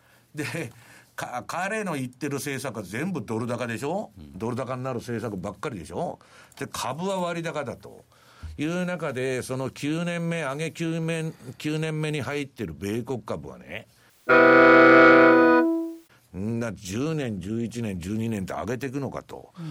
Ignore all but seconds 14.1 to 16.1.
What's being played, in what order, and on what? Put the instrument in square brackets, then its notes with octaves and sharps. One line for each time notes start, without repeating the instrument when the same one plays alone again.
[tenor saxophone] C3 [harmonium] B3 B4 D#5 [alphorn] E4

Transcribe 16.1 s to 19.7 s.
な10年、11年、12年って上げていくのかと、